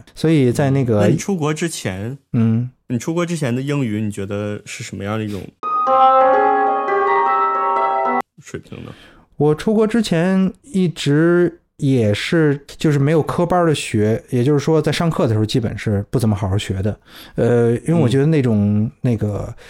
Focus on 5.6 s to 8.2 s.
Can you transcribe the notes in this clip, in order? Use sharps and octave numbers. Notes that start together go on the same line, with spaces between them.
D#6
C4
C#4
G#4
D#5
G4
A#5
E6
C#5
E5
B3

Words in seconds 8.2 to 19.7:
水平呢？我出国之前一直。也是，就是没有科班的学，也就是说，在上课的时候基本是不怎么好好学的。呃，因为我觉得那种那个